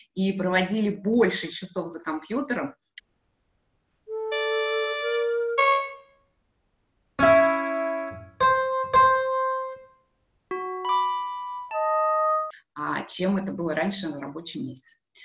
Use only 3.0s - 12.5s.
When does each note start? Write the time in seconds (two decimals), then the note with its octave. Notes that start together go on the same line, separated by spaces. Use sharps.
4.08 A4
4.32 D5
5.01 A#4
5.58 C#5
7.19 C#4 E4
8.41 C5
8.94 C5
10.51 F#4
10.85 B5 D6
11.71 D#5 A5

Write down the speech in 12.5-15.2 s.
а, чем это было раньше на рабочем месте.